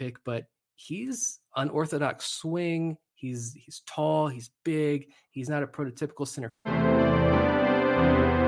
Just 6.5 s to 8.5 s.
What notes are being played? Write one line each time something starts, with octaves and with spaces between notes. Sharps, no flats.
E2 C3 E3 A3 C5
D5
C3 G3 B3 D4 D5
C5
E2 C3 E3 B3